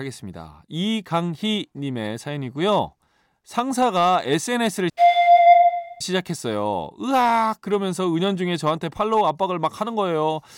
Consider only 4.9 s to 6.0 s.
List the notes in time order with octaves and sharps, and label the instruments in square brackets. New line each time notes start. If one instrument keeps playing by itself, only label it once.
[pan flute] F5